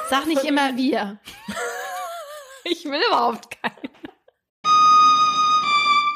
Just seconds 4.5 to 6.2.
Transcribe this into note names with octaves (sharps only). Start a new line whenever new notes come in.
D#6
D6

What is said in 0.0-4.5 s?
Sag nicht immer wir. ich will überhaupt keinen.